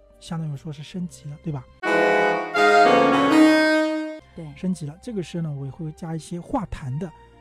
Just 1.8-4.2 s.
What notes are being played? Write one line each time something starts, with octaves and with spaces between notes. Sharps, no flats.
E3 F3 G#3 D#4 E4 F#4
G#2 D#4 G#4 F5
D2 D3 F3 A#3 B3 C#4
B2 D3 F#3 C#4
D#4